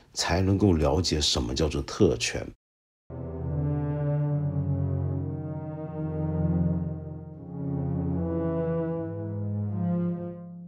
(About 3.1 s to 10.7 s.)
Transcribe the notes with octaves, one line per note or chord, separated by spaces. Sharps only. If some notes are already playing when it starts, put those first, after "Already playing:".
Already playing: E2 C3
D3
F#2 C#3
D#3
F2 C3
F2 C#3
E3
G#2
F3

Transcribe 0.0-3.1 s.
才能够了解什么叫做特权。